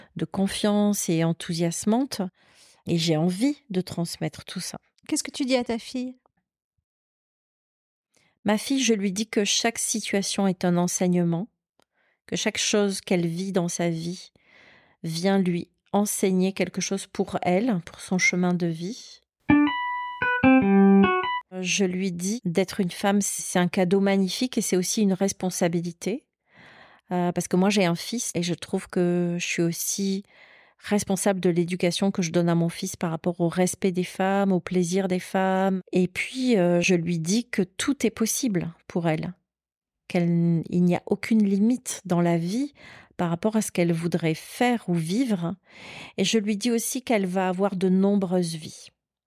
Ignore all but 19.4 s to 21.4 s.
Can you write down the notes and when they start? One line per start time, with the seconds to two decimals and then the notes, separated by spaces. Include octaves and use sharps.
19.50 D4
19.67 B5
20.22 B4
20.44 C4
20.62 G3
21.04 F#4
21.23 B5